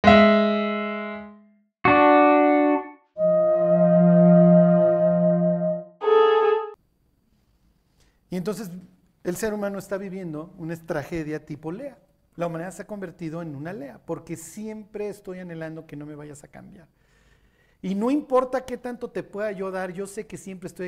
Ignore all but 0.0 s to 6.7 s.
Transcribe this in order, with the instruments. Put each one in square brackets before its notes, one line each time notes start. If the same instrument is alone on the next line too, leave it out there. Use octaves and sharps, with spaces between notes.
[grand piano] G#3 E5
[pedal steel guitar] D4 F#4
[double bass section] F3 [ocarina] D#5
[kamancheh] G#4 A4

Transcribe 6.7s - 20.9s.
Y entonces el ser humano está viviendo una tragedia tipo Lea. La humanidad se ha convertido en una Lea, porque siempre estoy anhelando que no me vayas a cambiar. Y no importa qué tanto te pueda yo dar, yo sé que siempre estoy a